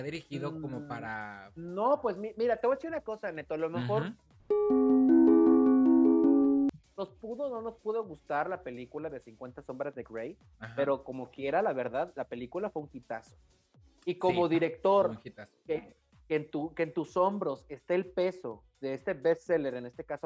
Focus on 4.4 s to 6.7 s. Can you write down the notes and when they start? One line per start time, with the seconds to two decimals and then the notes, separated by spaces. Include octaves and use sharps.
4.50 G#4
4.70 C4
4.90 C4
5.09 E4
5.27 G#4
5.46 C4
5.66 C4
5.86 E4
6.05 G#4
6.24 C#4
6.44 C#4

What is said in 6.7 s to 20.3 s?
nos pudo no nos pudo gustar la película de 50 sombras de Grey, pero como quiera, la verdad, la película fue un hitazo. Y como director, que, en tu, que en tus hombros esté el peso de este bestseller, en este caso